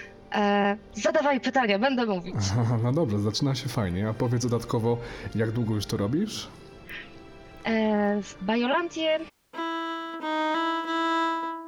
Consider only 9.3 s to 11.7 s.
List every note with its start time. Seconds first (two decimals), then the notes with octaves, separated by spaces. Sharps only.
9.54 E4
10.21 D#4
10.54 E4
10.86 E4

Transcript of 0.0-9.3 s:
E, zadawaj pytania, będę mówić. No dobrze, zaczyna się fajnie. A powiedz dodatkowo, jak długo już to robisz? E,